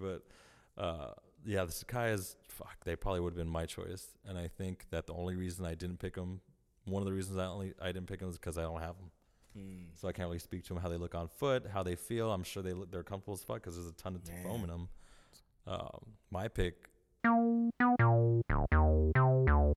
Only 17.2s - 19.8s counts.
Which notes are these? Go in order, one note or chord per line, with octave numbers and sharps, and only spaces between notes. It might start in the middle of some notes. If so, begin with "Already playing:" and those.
A#3
B3
A#2
D1
D#2
C3
D2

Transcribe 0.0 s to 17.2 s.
But uh, yeah, the Sacai's fuck. They probably would have been my choice, and I think that the only reason I didn't pick them, one of the reasons I only I didn't pick them is because I don't have them. Hmm. So I can't really speak to them how they look on foot, how they feel. I'm sure they look they're comfortable as fuck because there's a ton of Man. foam in them. Um, my pick